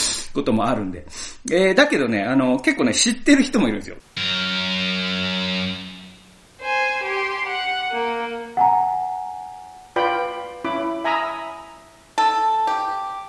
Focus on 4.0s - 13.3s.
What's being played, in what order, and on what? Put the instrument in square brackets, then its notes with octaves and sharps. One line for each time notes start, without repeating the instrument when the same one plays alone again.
[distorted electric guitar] F#2 A#4
[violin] C5 G#5
G4 C6
F#5
A#3
[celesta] F#5 G#5 A#5
[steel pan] F4 B4 D5 G5 B5
C#4 E4 B5 D6
E5 G#5 A#5 B5 D#6 E6
[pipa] A4
G4